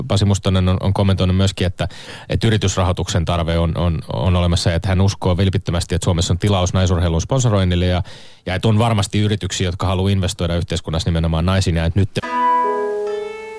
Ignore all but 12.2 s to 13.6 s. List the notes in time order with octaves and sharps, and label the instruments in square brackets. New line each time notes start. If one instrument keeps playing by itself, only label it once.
[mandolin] B3 E4
[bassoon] G#3
[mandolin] A4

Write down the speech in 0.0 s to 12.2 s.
Pasi Mustonen on, on kommentoinut myöskin, että, että yritysrahoituksen tarve on, on, on olemassa ja että hän uskoo vilpittömästi, että Suomessa on tilaus naisurheilun sponsoroinnille ja, ja että on varmasti yrityksiä, jotka haluaa investoida yhteiskunnassa nimenomaan naisiin ja että nyt te